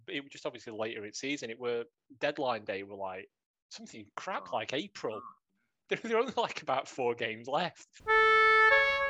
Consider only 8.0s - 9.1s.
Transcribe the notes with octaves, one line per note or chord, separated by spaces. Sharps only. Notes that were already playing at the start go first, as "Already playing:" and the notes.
A4
C#5